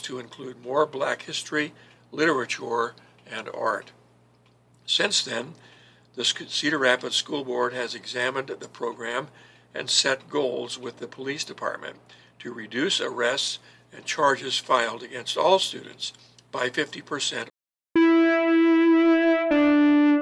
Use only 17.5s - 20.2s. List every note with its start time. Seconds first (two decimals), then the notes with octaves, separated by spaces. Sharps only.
17.96 E4
19.51 D4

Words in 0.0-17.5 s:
to include more black history, literature, and art. Since then, the Cedar Rapids School Board has examined the program and set goals with the police department to reduce arrests and charges filed against all students by 50%